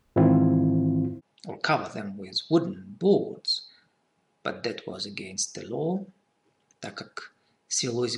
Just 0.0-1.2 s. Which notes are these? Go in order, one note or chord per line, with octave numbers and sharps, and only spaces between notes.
G#2 D#3 E3 C4 E4 F4